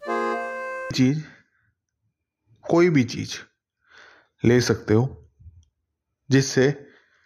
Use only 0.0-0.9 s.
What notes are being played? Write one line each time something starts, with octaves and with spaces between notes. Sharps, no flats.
D5
A#3 F4 G#4 C5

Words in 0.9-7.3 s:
चीज़, कोई भी चीज़ ले सकते हो, जिससे